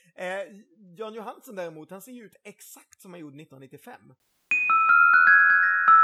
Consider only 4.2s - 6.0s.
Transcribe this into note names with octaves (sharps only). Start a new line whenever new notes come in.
D#7
E6
F6
F#6
G#6
G#6
A#6
E6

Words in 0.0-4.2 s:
Eh, Jan Johansson däremot, han ser ju ut exakt som han gjorde 1995.